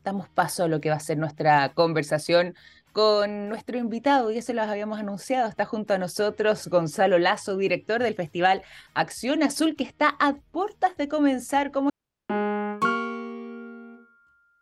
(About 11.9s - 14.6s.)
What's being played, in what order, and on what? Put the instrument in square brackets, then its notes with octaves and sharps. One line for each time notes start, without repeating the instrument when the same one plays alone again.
[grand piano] G#3
[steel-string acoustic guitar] A#3 G4 [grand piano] C#6 F6